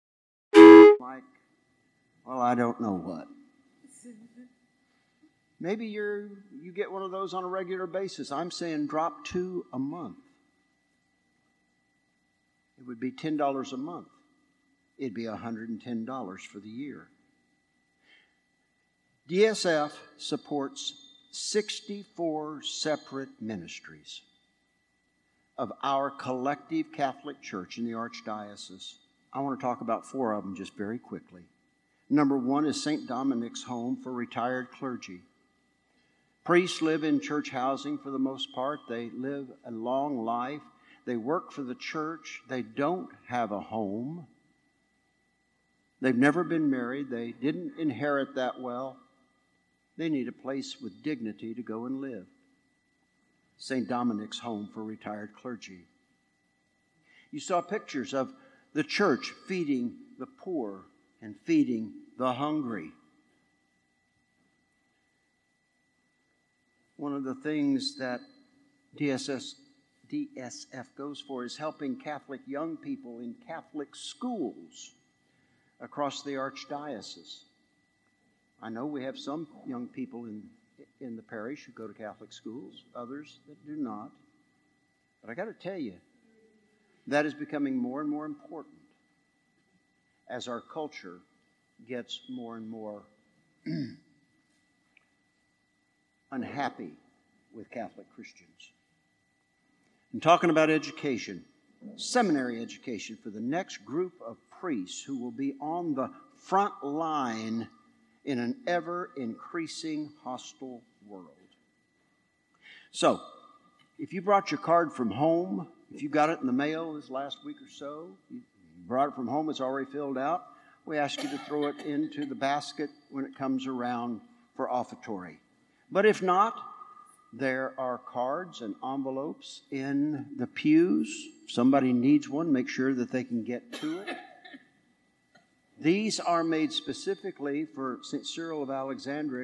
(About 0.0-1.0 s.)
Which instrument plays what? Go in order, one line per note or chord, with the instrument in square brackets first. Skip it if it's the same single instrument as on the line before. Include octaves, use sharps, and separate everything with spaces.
[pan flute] E4 [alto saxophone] G#4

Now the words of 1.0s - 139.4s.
like, well, I don't know what. Maybe you're you get one of those on a regular basis. I'm saying drop two a month. It would be ten dollars a month. It'd be $110 for the year. DSF supports 64 separate ministries of our collective Catholic Church in the Archdiocese. I want to talk about four of them just very quickly. Number one is St. Dominic's Home for Retired Clergy. Priests live in church housing for the most part. They live a long life. They work for the church. They don't have a home. They've never been married. They didn't inherit that well. They need a place with dignity to go and live. St. Dominic's Home for Retired Clergy. You saw pictures of the church feeding the poor and feeding the hungry. One of the things that DSS, DSF goes for is helping Catholic young people in Catholic schools across the Archdiocese. I know we have some young people in, in the parish who go to Catholic schools, others that do not. But I got to tell you, that is becoming more and more important as our culture gets more and more unhappy with Catholic Christians. And talking about education, seminary education for the next group of priests who will be on the front line in an ever increasing hostile world. So, if you brought your card from home, if you got it in the mail this last week or so, you brought it from home, it's already filled out, we ask you to throw it into the basket when it comes around for offertory. But if not, there are cards and envelopes in the pews. If somebody needs one, make sure that they can get to it. These are made specifically for St. Cyril of Alexandria